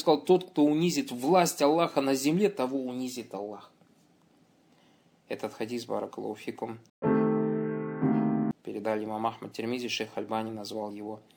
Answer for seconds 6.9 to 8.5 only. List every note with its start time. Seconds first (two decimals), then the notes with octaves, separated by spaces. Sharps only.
7.02 C3 D#3 A3 C4
8.01 D2 C3 D#3 A#3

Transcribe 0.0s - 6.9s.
сказал, тот, кто унизит власть Аллаха на земле, того унизит Аллах. Этот хадис, баракалуфикум,